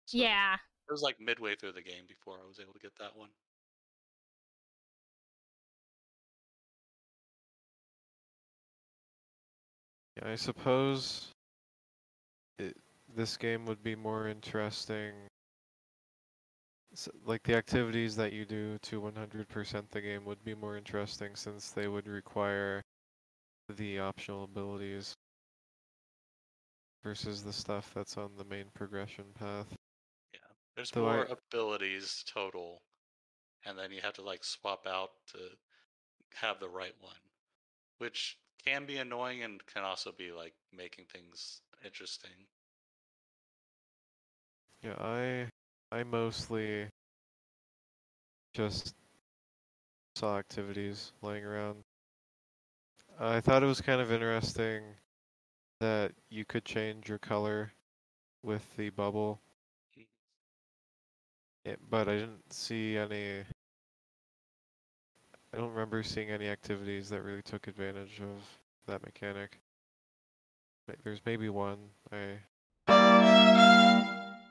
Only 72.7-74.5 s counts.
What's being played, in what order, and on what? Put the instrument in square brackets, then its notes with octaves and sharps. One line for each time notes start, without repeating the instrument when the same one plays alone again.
[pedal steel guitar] G3 A#3 E4 [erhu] D5
[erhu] E5
F5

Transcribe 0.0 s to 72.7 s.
So yeah, It was like midway through the game before I was able to get that one. Yeah, I suppose it, this game would be more interesting. s like the activities that you do to 100% the game would be more interesting since they would require the optional abilities versus the stuff that's on the main progression path. There's So more I- abilities total, and then you have to like swap out to have the right one, which can be annoying and can also be like making things interesting. Yeah, I I mostly just saw activities laying around. I thought it was kind of interesting that you could change your color with the bubble, it, but I didn't see any. I don't remember seeing any activities that really took advantage of that mechanic. There's maybe one I,